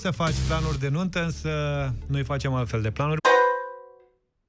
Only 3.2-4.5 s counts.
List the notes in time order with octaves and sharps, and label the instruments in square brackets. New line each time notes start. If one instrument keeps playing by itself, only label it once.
[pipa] F#4 B4 C5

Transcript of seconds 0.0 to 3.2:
să faci planuri de nuntă, însă noi facem altfel de planuri.